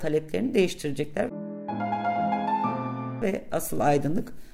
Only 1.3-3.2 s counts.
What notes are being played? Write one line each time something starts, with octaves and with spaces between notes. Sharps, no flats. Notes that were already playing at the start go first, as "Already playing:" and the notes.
Already playing: E3 G#3 D4
A2 G#3 B3 G#5
F5
G#5
F5
E3 G#3 C4 F5
G#5
A5
B2 A3 C4 D6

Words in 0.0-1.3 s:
taleplerini değiştirecekler